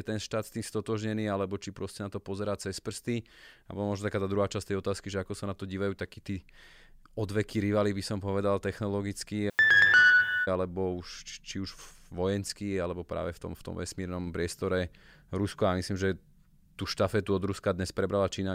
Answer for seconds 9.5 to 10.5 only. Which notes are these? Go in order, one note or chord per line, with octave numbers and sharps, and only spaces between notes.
A6
G#6
A6
F#6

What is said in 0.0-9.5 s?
ten štát s tým stotožnený, alebo či proste na to pozerá cez prsty. Alebo možno taká tá druhá časť tej otázky, že ako sa na to dívajú takí tí odveky rivali, by som povedal, technologicky,